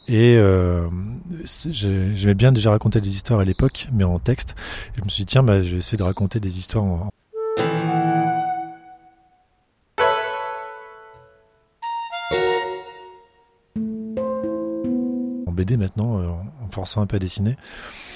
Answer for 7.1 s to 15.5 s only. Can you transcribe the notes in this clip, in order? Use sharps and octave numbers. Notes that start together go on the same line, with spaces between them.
A4
A#2 D#3 E3
F#5
A4 B4 C#5 E5
A#5
F5
F#4 A#4 C#5
A#5
A3
C5
E4
B3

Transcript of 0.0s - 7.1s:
Et euh, j'aimais bien déjà raconter des histoires à l'époque, mais en texte. Et je me suis dit tiens, bah, je vais essayer de raconter des histoires en,